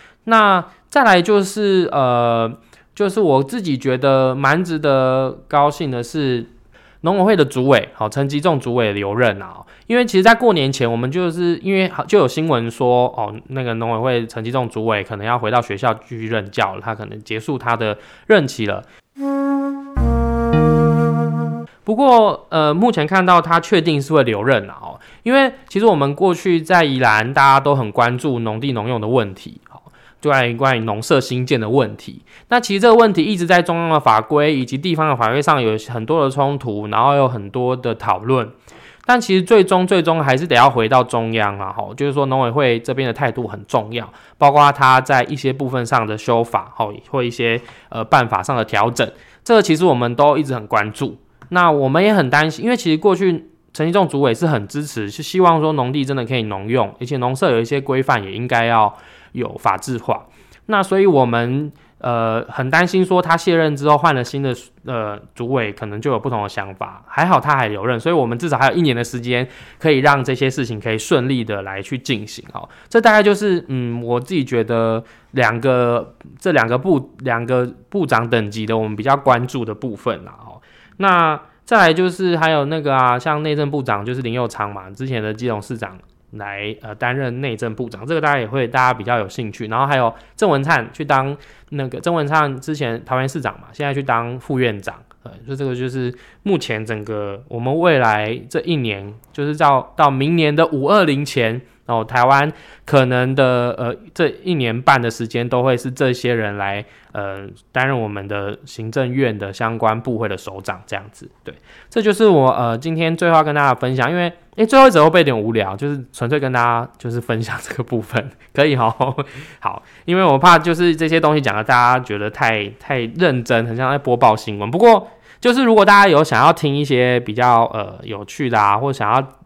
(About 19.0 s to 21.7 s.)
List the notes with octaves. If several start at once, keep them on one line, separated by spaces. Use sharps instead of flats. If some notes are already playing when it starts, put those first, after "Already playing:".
C#4
C2 A#3
D#3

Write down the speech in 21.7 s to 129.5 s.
不过，呃，目前看到他确定是会留任了哦，因为其实我们过去在宜兰，大家都很关注农地农用的问题，好，关于关于农舍新建的问题。那其实这个问题一直在中央的法规以及地方的法规上有很多的冲突，然后有很多的讨论。但其实最终最终还是得要回到中央啊，吼，就是说农委会这边的态度很重要，包括他在一些部分上的修法吼，或一些呃办法上的调整，这个其实我们都一直很关注。那我们也很担心，因为其实过去陈其仲主委是很支持，是希望说农地真的可以农用，而且农舍有一些规范也应该要有法制化。那所以我们。呃，很担心说他卸任之后换了新的呃主委，可能就有不同的想法。还好他还留任，所以我们至少还有一年的时间，可以让这些事情可以顺利的来去进行。哈，这大概就是嗯，我自己觉得两个这两个部两个部长等级的我们比较关注的部分啦。哦，那再来就是还有那个啊，像内政部长就是林佑昌嘛，之前的基隆市长。来呃担任内政部长，这个大家也会大家比较有兴趣。然后还有郑文灿去当那个郑文灿之前桃园市长嘛，现在去当副院长，呃，就这个就是目前整个我们未来这一年，就是到到明年的五二零前。哦，台湾可能的呃，这一年半的时间都会是这些人来呃担任我们的行政院的相关部会的首长这样子。对，这就是我呃今天最后要跟大家分享，因为诶最后一则会有点无聊，就是纯粹跟大家就是分享这个部分，可以哈。好，因为我怕就是这些东西讲的大家觉得太太认真，很像在播报新闻。不过。就是如果大家有想要听一些比较呃有趣的啊，或者想要